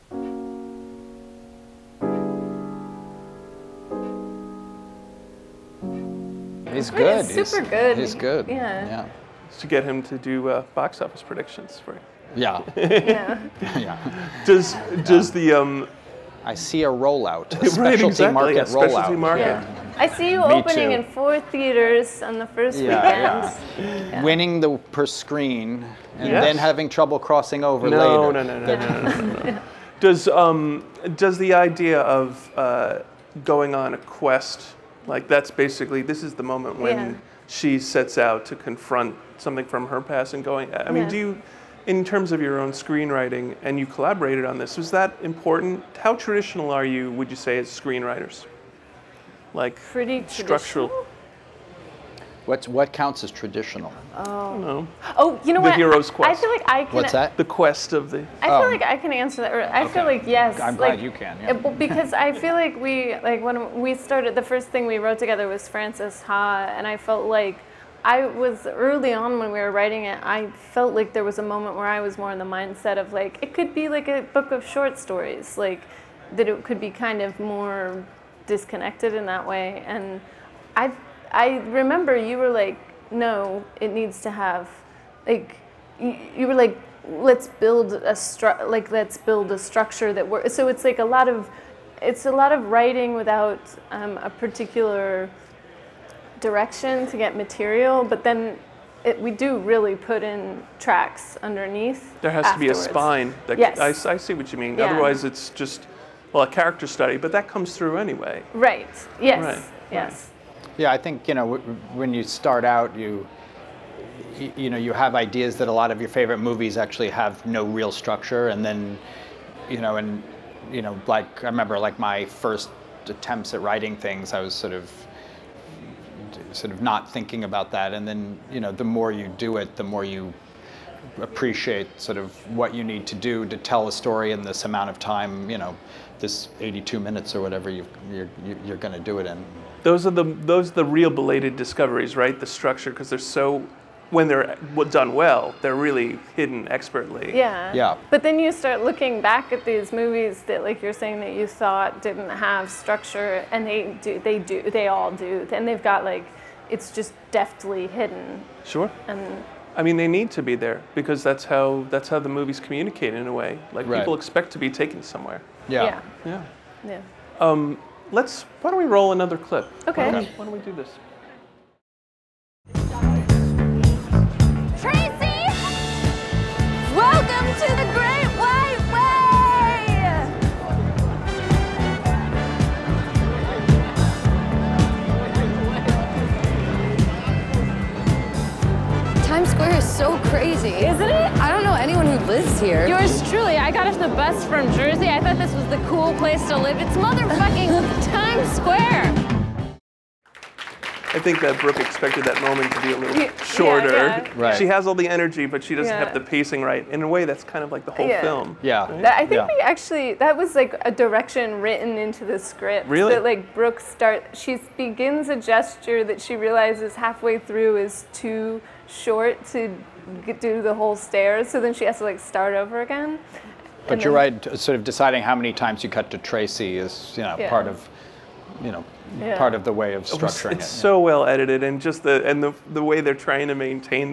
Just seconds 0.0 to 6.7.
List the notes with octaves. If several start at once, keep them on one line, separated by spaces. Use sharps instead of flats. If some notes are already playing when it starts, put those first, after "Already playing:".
A#3 C#4 F#4
D3 G3 B3 E4 G#4
G3 B3 D#4 G#4 C5
C#3 F#3 A#3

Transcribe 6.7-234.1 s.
He's very- good. Super he's, good. He's good. Yeah. Yeah. to get him to do uh, box office predictions for you. Yeah. Yeah. yeah. Does does the um I see a rollout, a Right, specialty exactly, market yeah, specialty rollout. market. Yeah. I see you Me opening too. in four theaters on the first Yeah, weekend. Winning the per screen and Yes. then having trouble crossing over no, later. no no no no no no no. Does um does the idea of uh, going on a quest like that's basically this is the moment when Yeah. she sets out to confront something from her past and going I mean Yeah. do you in terms of your own screenwriting and you collaborated on this was that important how traditional are you would you say as screenwriters like Pretty structural traditional? What's what counts as traditional? Oh. No Oh, you know The what? The hero's I quest. feel like I can. What's that? the quest of the I Oh. feel like I can answer that. Or I feel like yes. I'm like, glad you can, yeah. uh, well, because I feel like we like when we started. The first thing we wrote together was Frances Ha, and I felt like I was early on when we were writing it. I felt like there was a moment where I was more in the mindset of like it could be like a book of short stories, like that it could be kind of more disconnected in that way. And I I remember you were like, no, it needs to have like you, you were like let's build a stru- like let's build a structure that works so it's like a lot of it's a lot of writing without um, a particular direction to get material but then it, we do really put in tracks underneath There has to be a spine. That, Yes. I see what you mean. Yeah. Otherwise, it's just, well, a character study, but that comes through anyway. right yes Right, yes Yeah, I think you know w- w- when you start out, you you know you have ideas that a lot of your favorite movies actually have no real structure, and then you know and you know like I remember like my first attempts at writing things, I was sort of sort of not thinking about that, and then you know the more you do it, the more you appreciate sort of what you need to do to tell a story in this amount of time. You know, this 82 minutes or whatever you you're, you're going to do it in. Those are the those are the real belated discoveries, right? The structure, because they're so when they're done well, they're really hidden expertly. Yeah. Yeah. But then you start looking back at these movies that, like you're saying, that you thought didn't have structure, and they do. They do. They all do, and they've got like, it's just deftly hidden, Sure. and I mean, they need to be there because that's how that's how the movies communicate in a way. Like Right. people expect to be taken somewhere. yeah, Yeah. yeah. Um, let's. Why don't we roll another clip? Okay. Why don't we, why don't we do this? Here. Yours truly. I got off the bus from Jersey. I thought this was the cool place to live. It's motherfucking Times Square. I think that Brooke expected that moment to be a little Yeah, shorter. yeah. Right. She has all the energy, but she doesn't Yeah. have the pacing right. In a way, that's kind of like the whole Yeah. film. Yeah. That, I think Yeah. we actually that was like a direction written into the script. Really? That like Brooke start she begins a gesture that she realizes halfway through is too short to g- do the whole stairs, so then she has to like start over again. But And you're then- right. Sort of deciding how many times you cut to Tracy is, you know, Yeah. part of, you know, Yeah. part of the way of It was- structuring it. it's so well edited, and just the and the the way they're trying to maintain